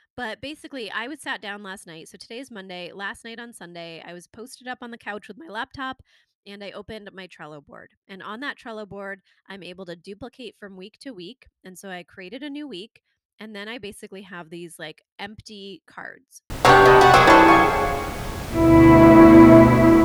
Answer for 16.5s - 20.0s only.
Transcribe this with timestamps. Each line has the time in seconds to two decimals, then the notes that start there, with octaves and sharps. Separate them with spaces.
16.65 C3 F#3 B3 D4 C#5 F#5 G5
16.85 C3 D#5 A5 B5
17.01 F#4 D5 F#5
17.14 F#3 A#3 C4 D4 G#4 E6
17.27 G3 E4 A4 C#5 A5
17.48 F5 G5 G#5 C#6
18.52 D2 B2 E4